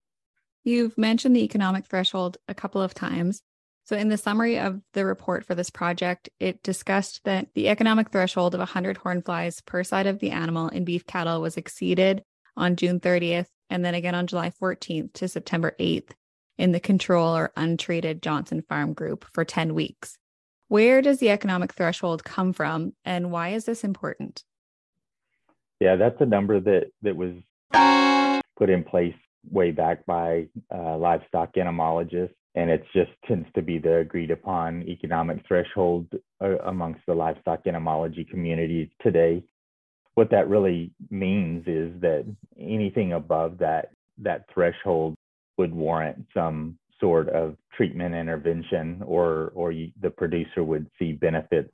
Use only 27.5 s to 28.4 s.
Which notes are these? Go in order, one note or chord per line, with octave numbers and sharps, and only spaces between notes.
C#4 F#4 A#4 C5 G5 G#5 A#5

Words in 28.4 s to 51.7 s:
put in place way back by uh, livestock entomologists and it just tends to be the agreed upon economic threshold uh, amongst the livestock entomology community today. What that really means is that anything above that that threshold would warrant some sort of treatment intervention, or or you, the producer would see benefits